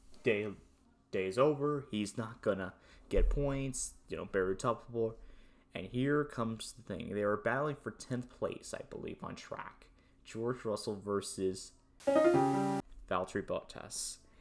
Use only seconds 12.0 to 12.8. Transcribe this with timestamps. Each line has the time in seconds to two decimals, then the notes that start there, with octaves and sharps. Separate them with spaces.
12.07 C#4
12.15 D#4
12.24 F4
12.34 C#3 G4
12.53 G3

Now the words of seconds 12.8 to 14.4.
Valtteri Bottas.